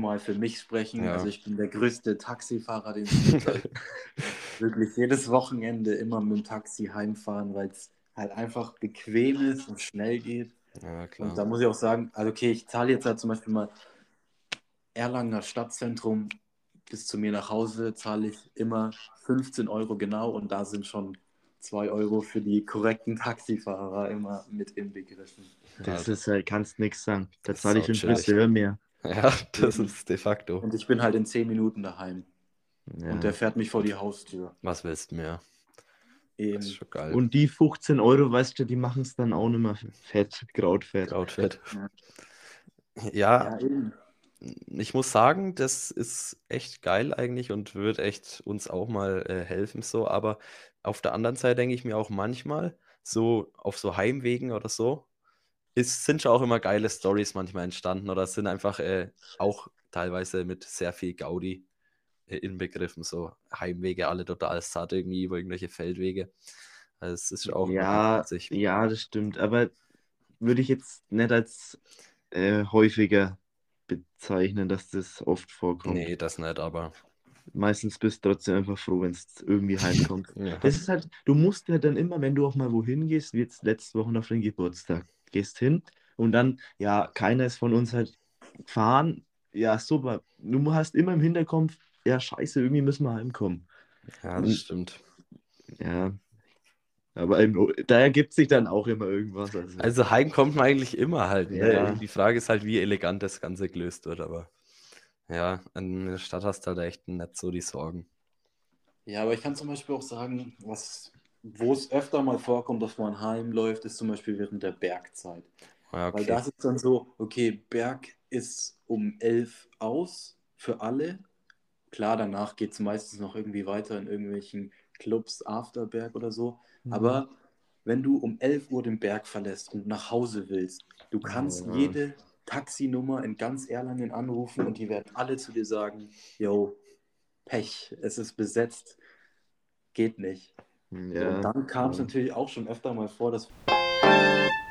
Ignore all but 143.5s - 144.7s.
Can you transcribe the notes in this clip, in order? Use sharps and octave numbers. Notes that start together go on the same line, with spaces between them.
F3 C5 G#5
D3 G3 A3 D#4 G4 A5